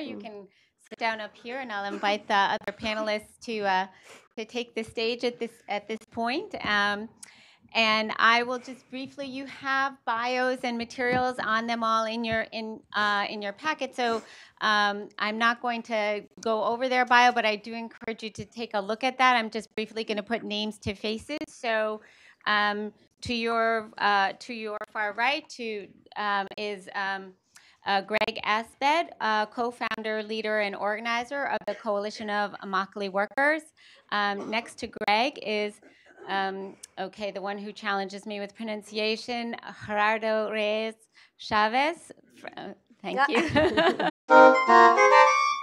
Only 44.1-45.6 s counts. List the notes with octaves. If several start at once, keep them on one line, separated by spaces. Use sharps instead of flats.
C4 D#4 A#4
C6
A#3 F4 F#4 A#5
G#4 C5 C#6
C5 D5 A5 A#5
C#6 D6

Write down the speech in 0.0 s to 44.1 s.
You can sit down up here, and I'll invite the other panelists to uh, to take the stage at this at this point. Um, and I will just briefly. You have bios and materials on them all in your in uh, in your packet. So um, I'm not going to go over their bio, but I do encourage you to take a look at that. I'm just briefly going to put names to faces. So. Um, to your uh, to your far right, to um, is um, uh, Greg Asbed, uh, co-founder, leader, and organizer of the Coalition of Immokalee Workers. Um, next to Greg is, um, okay, the one who challenges me with pronunciation, Gerardo Reyes Chavez. Uh, thank you.